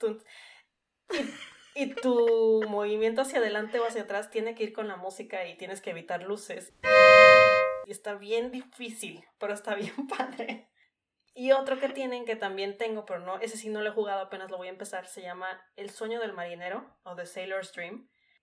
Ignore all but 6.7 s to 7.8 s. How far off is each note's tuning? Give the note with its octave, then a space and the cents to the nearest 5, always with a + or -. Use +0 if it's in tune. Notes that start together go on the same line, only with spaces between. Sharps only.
C5 +0 D#5 +0